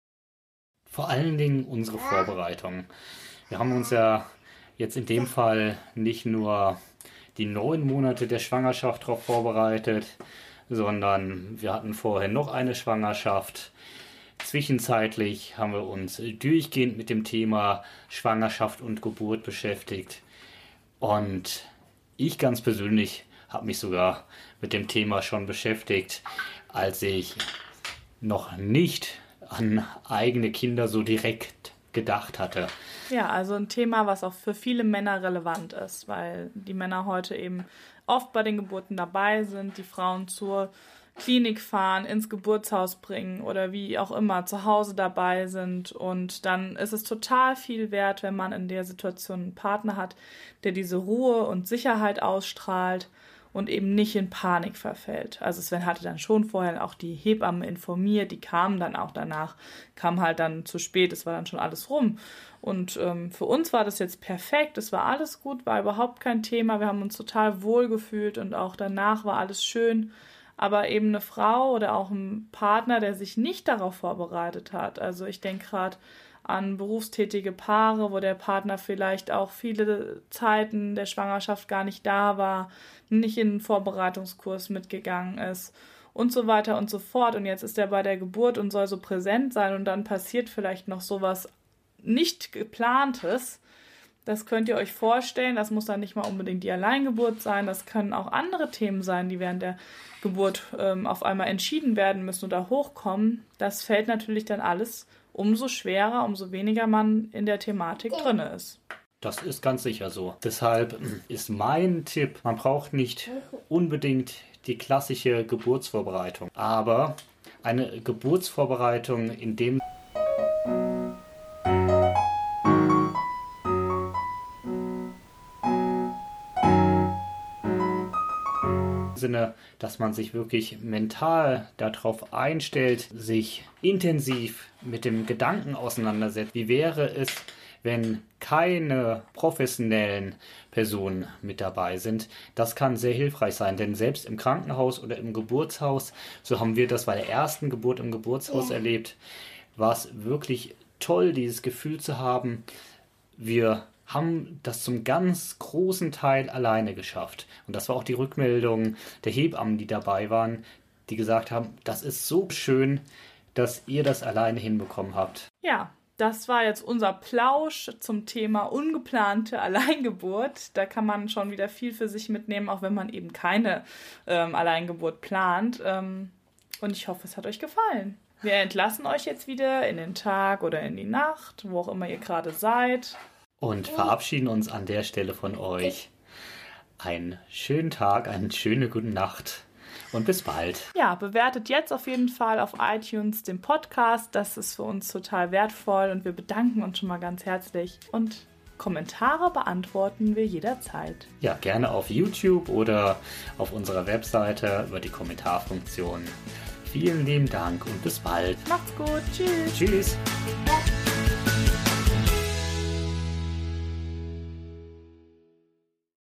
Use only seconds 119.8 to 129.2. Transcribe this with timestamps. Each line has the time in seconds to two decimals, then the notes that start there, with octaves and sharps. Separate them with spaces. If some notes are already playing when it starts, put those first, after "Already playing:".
Already playing: F#5
120.15 D#5
120.26 C#5
120.38 D#5
120.65 B2 F#3 D#5
121.65 F#2 F#3 F#5
121.88 D#5
122.02 F#5
122.15 G#5
122.64 G#2 D#3 F#3 C#6
122.89 C#6
123.15 B5
123.64 F#2 F#3 D#6
123.90 C#6
124.14 B5
124.64 B2 F#3
125.63 B2 F#3 G#5
126.56 F#5
126.63 F#2 D#3 F#3 G#5
127.64 G#2 F#3
127.80 B5
128.13 D#6
128.29 D#6
128.46 C#6
128.55 D#6
128.62 F#2 C#3 F#3 C#6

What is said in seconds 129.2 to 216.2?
Sinne, dass man sich wirklich mental darauf einstellt, sich intensiv mit dem Gedanken auseinandersetzt. Wie wäre es, wenn keine professionellen Personen mit dabei sind. Das kann sehr hilfreich sein, denn selbst im Krankenhaus oder im Geburtshaus, so haben wir das bei der ersten Geburt im Geburtshaus ja. erlebt, war es wirklich toll, dieses Gefühl zu haben, wir haben das zum ganz großen Teil alleine geschafft. Und das war auch die Rückmeldung der Hebammen, die dabei waren, die gesagt haben, das ist so schön, dass ihr das alleine hinbekommen habt. Ja, das war jetzt unser Plausch zum Thema ungeplante Alleingeburt. Da kann man schon wieder viel für sich mitnehmen, auch wenn man eben keine ähm, Alleingeburt plant. Ähm, und ich hoffe, es hat euch gefallen. Wir entlassen euch jetzt wieder in den Tag oder in die Nacht, wo auch immer ihr gerade seid. Und verabschieden uns an der Stelle von euch. Einen schönen Tag, eine schöne gute Nacht und bis bald. Ja, bewertet jetzt auf jeden Fall auf iTunes den Podcast. Das ist für uns total wertvoll und wir bedanken uns schon mal ganz herzlich. Und Kommentare beantworten wir jederzeit. Ja, gerne auf YouTube oder auf unserer Webseite über die Kommentarfunktion. Vielen lieben Dank und bis bald. Macht's gut. Tschüss. Tschüss.